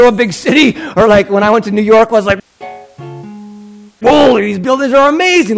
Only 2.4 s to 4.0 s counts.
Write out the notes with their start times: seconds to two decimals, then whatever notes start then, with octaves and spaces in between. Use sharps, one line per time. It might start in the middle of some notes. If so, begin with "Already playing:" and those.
2.61 G#4 C#5 E5 F#5
2.98 C#3 F4 A4
3.23 G#3